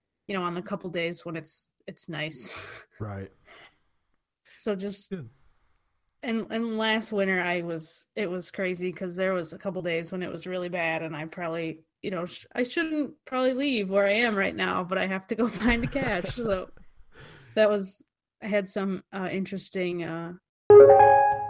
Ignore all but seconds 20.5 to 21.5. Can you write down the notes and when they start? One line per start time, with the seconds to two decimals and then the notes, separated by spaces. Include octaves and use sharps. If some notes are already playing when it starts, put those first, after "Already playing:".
20.70 G#4
20.80 C#5
20.90 G5
20.99 G#5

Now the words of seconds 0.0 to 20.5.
You know, on the couple days when it's it's nice. right. So just Good. and and last winter I was it was crazy because there was a couple days when it was really bad and I probably you know sh- I shouldn't probably leave where I am right now but I have to go find a catch so that was I had some uh, interesting uh,